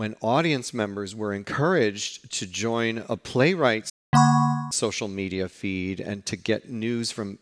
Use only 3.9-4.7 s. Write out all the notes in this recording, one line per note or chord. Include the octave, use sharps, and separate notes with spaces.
D3 A#3 F#5 B5 C#6